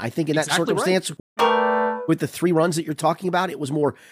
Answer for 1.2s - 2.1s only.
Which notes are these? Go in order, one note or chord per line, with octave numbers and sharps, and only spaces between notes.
G3 A3 A#4 B4 D5 G5 C#6